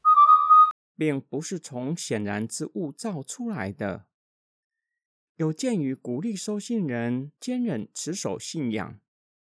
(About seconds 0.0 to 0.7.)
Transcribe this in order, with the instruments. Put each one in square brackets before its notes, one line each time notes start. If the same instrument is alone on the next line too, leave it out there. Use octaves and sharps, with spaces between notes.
[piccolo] D#6
D6
D#6
D#6